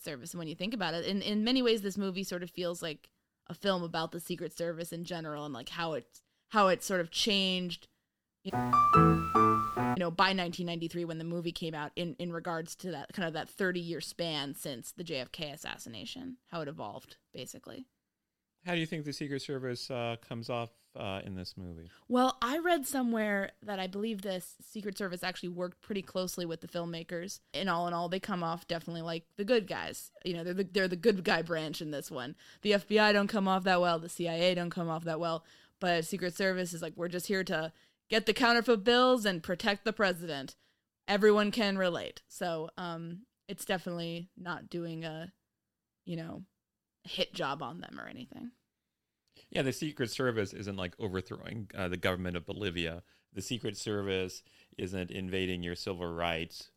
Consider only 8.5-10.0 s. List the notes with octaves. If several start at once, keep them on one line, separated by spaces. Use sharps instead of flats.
B2 B3
D6
E2 E3 A3 E6
A2 A3 D6
B2 B3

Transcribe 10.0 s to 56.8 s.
know, by 1993 when the movie came out. In in regards to that kind of that 30 year span since the JFK assassination, how it evolved basically. How do you think the Secret Service uh, comes off uh, in this movie? Well, I read somewhere that I believe this Secret Service actually worked pretty closely with the filmmakers. In all in all, they come off definitely like the good guys. You know, they're the they're the good guy branch in this one. The FBI don't come off that well. The CIA don't come off that well. But Secret Service is like we're just here to get the counterfeit bills and protect the president. Everyone can relate. So, um, it's definitely not doing a, you know, hit job on them or anything. Yeah, the Secret Service isn't like overthrowing uh, the government of Bolivia. The Secret Service isn't invading your civil rights